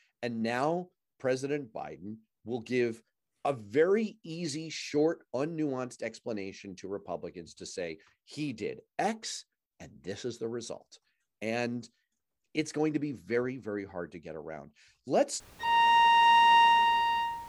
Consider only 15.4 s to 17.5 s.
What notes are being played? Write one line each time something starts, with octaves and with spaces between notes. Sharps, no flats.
A#5